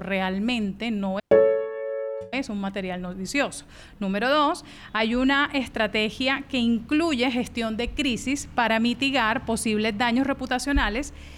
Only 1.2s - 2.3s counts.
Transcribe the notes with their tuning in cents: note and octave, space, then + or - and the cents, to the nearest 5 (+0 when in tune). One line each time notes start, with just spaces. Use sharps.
A4 +0 C#5 +0